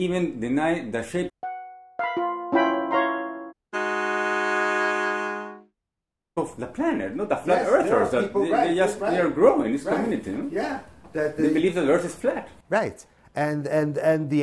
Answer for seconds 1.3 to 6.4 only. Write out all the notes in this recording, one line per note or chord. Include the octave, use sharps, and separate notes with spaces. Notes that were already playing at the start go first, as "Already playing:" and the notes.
F#5
F5 B5
F4
C#4 E4 F4 G5 B5
E4 C#5 F5 A#5 C6
G#3 D#4 F#4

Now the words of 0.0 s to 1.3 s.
even deny the shape